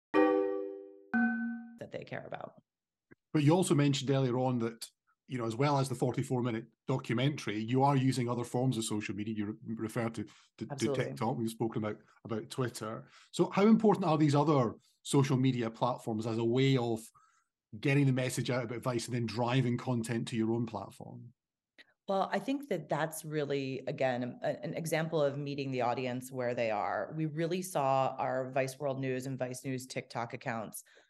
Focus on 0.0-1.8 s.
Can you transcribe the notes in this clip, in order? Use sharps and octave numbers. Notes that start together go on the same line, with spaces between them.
D#4 G4 B4 C5 G5
A#3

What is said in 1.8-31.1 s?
that they care about. But you also mentioned earlier on that you know, as well as the 44 minute documentary, you are using other forms of social media. You re- refer to, to, to, TikTok. We've spoken about about Twitter. So, how important are these other social media platforms as a way of getting the message out about Vice and then driving content to your own platform? Well, I think that that's really, again, an example of meeting the audience where they are. We really saw our Vice World News and Vice News TikTok accounts